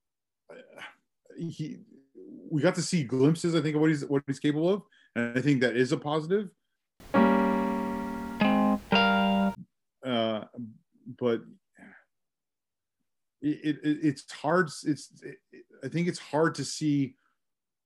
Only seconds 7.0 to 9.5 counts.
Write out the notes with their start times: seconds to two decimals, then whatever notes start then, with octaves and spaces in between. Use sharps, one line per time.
7.14 G3 A#3 C#4
8.41 G#3 C4
8.92 G3 A#4 F5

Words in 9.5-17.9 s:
Uh, but it, it it's hard it's it, i think it's hard to see